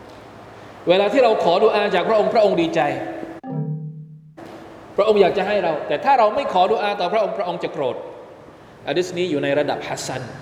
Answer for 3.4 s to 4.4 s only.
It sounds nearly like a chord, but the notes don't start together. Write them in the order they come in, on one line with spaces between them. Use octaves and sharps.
C4 F#3 D#3 A3 D3